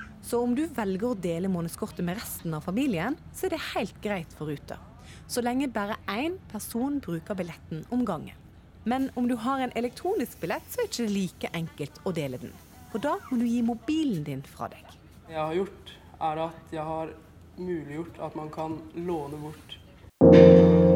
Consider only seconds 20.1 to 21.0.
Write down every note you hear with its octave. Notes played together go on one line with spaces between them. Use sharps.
F2 D#3 A#3 D#4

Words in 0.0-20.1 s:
Så om du velger å dele månedskortet med resten av familien, så er det helt greit for Ruter. Så lenge bare én person bruker billetten om gangen. Men om du har en elektronisk billett, så er det ikke like enkelt å dele den. For da må du gi mobilen din fra deg. Jeg har gjort, er at jeg har muliggjort at man kan låne bort